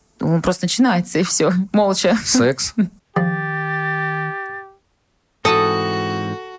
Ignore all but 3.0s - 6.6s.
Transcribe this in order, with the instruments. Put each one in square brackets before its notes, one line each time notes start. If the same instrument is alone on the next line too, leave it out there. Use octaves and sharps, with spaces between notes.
[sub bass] D#3 [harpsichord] F3 G3 [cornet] G4 [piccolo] A6
[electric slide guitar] G#2 E3 C4 [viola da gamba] F#4 [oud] A4 [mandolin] D#6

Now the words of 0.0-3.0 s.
Он просто начинается, и все. Молча. Секс?